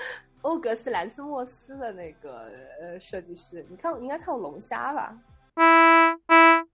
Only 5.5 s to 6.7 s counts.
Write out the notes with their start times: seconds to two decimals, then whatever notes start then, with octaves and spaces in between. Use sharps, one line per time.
5.59 E4
6.31 E4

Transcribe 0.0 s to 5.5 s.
欧格斯兰斯莫斯的那个呃设计师，你看应该看过龙虾吧？